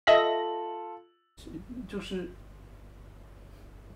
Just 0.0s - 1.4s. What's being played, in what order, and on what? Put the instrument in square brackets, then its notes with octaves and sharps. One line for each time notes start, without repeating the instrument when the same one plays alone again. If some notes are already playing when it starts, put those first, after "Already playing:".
[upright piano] F4 A4 F#7 [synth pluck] D#5 E5 A#6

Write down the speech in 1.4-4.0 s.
就是。